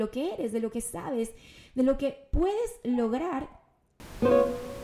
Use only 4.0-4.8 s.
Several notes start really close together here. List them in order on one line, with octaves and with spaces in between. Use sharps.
B3 C5 F4 C#5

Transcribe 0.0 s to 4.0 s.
lo que eres, de lo que sabes, de lo que puedes lograr.